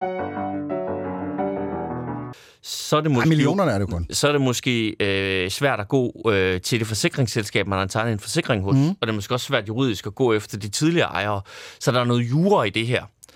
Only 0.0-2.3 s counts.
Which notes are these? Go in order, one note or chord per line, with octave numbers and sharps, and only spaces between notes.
F#3 F#5
G1
G2
D3
F#3 E5
G1
F#2
D3
G3 F#5
E1
E2
B2
D2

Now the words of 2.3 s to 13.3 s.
så er det måske, millionerne er det kun. Så er det måske øh, svært at gå øh, til det forsikringsselskab, man har tegnet en forsikring hos. Mm. Og det er måske også svært juridisk at gå efter de tidligere ejere. Så der er noget jura i det her.